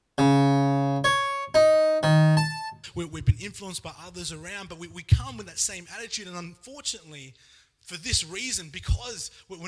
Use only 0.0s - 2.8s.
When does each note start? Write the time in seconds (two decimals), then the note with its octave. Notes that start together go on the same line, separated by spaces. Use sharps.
0.18 C#3
1.04 C#5
1.54 D#4
2.03 D#3
2.37 A5